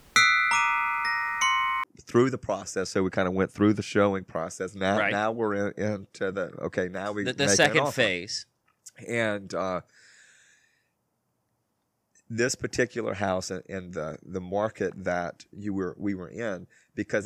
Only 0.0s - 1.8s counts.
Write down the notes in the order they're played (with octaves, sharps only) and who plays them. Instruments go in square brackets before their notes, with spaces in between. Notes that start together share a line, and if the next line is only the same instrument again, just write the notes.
[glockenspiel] D#6 E6 F#6 B6 C7 D7
A#5 D6 D#7
A#6
C6 C#7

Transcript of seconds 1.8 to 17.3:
through the process. So we kind of went through the showing process. Now Right. now we're in, into the okay. Now we The, the second phase. and uh, this particular house in, in the the market that you were we were in because